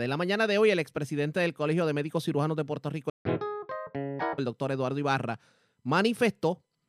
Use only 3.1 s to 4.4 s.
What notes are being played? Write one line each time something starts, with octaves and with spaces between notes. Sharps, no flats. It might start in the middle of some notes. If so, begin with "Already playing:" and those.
G#2 B2 E3 G#3
G#4
C5 D#5
C#3
E4 A#4 D5 F#5 G#5 A#5